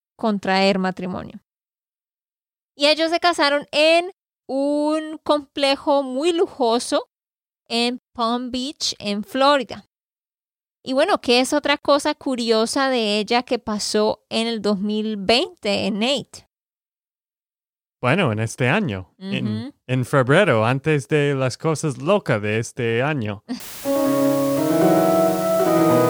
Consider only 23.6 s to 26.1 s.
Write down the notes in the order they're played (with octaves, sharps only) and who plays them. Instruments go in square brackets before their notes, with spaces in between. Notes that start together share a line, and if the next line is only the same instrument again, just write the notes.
[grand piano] C#4 [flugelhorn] C#5
[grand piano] D#4
C#3 C#4
[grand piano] D#3 D#4 [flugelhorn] E5
[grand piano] E3 E4
F#3 F#4
[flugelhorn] E5
[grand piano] F#4
[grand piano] E3 E4 [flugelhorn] D#5
[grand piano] D#3 D#4
B2 B3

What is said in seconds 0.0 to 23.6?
contraer matrimonio. Y ellos se casaron en un complejo muy lujoso en Palm Beach, en Florida. Y bueno, ¿qué es otra cosa curiosa de ella que pasó en el 2020 en Nate? Bueno, en este año, en, en, febrero, antes de las cosas locas de este año.